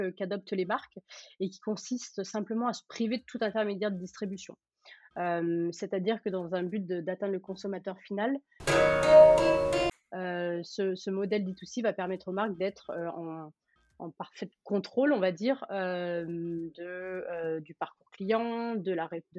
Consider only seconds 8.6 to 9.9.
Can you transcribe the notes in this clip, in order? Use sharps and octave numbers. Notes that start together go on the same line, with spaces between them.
D#3 F#3 B3 E4
D#4
E4
F4